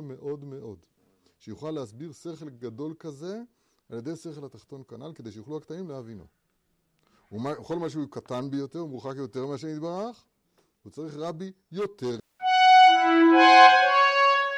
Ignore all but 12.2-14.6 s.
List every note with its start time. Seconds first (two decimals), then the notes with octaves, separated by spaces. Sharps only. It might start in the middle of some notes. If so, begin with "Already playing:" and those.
12.42 F#5
12.88 E4
13.32 C5 F#5 G#5
13.81 C#5